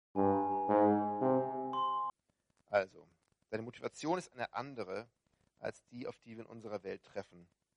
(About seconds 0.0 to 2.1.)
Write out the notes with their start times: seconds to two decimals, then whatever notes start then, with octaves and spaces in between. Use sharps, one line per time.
0.16 G2 G#5
0.33 A#5
0.51 A#5
0.68 G#2
1.21 C3
1.73 C6